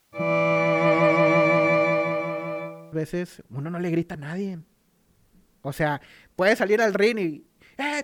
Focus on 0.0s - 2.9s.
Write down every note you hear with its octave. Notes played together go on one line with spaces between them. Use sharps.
E3 D5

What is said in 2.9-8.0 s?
veces uno no le grita a nadie. O sea, puede salir al ring y, eh,